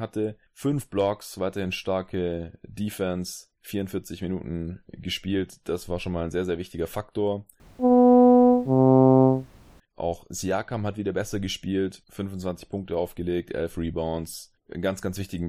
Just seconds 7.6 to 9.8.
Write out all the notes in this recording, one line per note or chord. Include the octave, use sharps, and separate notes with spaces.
B3
C3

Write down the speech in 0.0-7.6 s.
hatte, fünf Blocks, weiterhin starke Defense, 44 Minuten gespielt, das war schon mal ein sehr, sehr wichtiger Faktor.